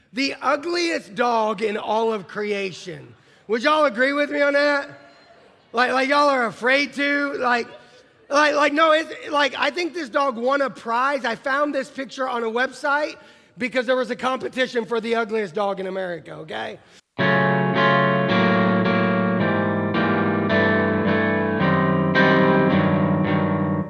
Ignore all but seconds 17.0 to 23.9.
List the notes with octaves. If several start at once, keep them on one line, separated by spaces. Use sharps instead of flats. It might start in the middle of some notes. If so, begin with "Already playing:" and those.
C#3 F#3 A3 C#4 F4
C#3 F#3 A3 C#4 F4
A2 F#3 A#3
A2 F#3 A#3
G#2 E3 G3 A#3
G#2 E3 G3 A#3
G2 E3 A3
G2 E3 A3
F#2 D#3 G3 C4 D#4
F#2 D#3 G3 C4 D#4
G2 D#3 F#3
G2 D#3 F#3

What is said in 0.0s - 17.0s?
the ugliest dog in all of creation. Would y'all agree with me on that? Like, like y'all are afraid to? Like, like, like no, it's like I think this dog won a prize. I found this picture on a website because there was a competition for the ugliest dog in America, okay?